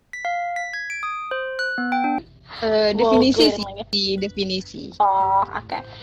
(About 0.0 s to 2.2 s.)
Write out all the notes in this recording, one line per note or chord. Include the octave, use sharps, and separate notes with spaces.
B6
F5
B6
G#6
D7
D#6
C5
F#6
B3
G5
D4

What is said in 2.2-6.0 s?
Uh, definisi sih definisi. Oh oke. Okay.